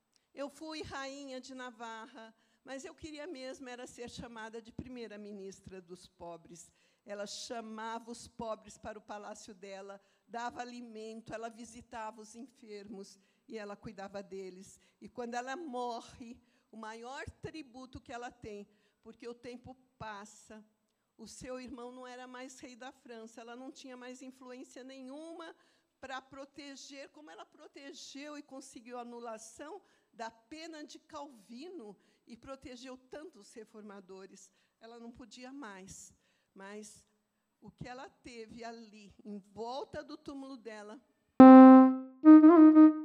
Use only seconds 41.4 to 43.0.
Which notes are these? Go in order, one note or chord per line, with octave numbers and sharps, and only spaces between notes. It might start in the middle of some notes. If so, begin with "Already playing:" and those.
Already playing: C4
D#4
D#4
F4
D#4
D#4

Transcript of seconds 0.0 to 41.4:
eu fui rainha de Navarra, mas eu queria mesmo era ser chamada de primeira ministra dos pobres. Ela chamava os pobres para o palácio dela, dava alimento, ela visitava os enfermos e ela cuidava deles. E quando ela morre, o maior tributo que ela tem, porque o tempo passa, o seu irmão não era mais rei da França, ela não tinha mais influência nenhuma para proteger, como ela protegeu e conseguiu a anulação da pena de Calvino e protegeu tantos reformadores. Ela não podia mais, mas o que ela teve ali, em volta do túmulo dela,